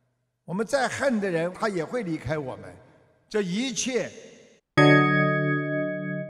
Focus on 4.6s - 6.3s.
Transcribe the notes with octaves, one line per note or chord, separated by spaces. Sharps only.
D3 F#3 D#5 G#6 C#7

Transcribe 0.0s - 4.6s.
我们再恨的人他也会离开我们，这一切